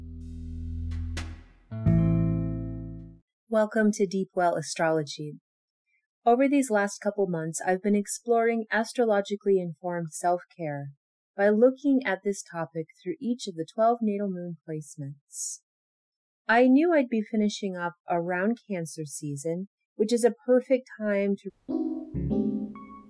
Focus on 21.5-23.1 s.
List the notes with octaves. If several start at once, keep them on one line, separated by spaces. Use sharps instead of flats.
C4 D#4 E4 F#4
C2 C#3 F3
G#3 A3 C4 D4 G4
C#6